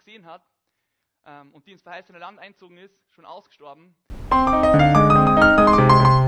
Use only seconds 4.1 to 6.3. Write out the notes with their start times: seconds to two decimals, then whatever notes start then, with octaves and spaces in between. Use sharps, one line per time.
4.31 C4 C6
4.47 D6
4.53 D#4
4.63 D#5
4.74 D3
4.79 F5
4.95 G#3 D6
5.10 D#6
5.15 C4
5.27 D#6
5.37 D#4 F6
5.58 G#3 D#6
5.67 C6
5.73 D6
5.78 C3
5.89 C6
6.00 C3
6.05 C6